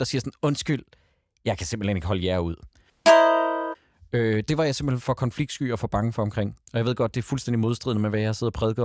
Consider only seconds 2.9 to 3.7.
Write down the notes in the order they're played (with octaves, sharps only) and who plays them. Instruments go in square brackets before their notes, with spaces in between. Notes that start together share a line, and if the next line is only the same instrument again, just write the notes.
[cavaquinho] E4 A#4 C5 D#5